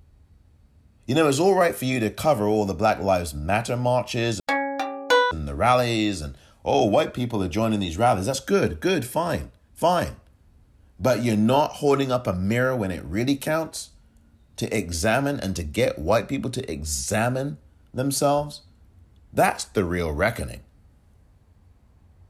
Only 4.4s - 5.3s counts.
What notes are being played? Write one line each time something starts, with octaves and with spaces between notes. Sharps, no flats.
C#4
G4
B4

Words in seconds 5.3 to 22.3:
and the rallies and, oh, white people are joining these rallies. That's good, good, fine, fine. But you're not holding up a mirror when it really counts to examine and to get white people to examine themselves. That's the real reckoning.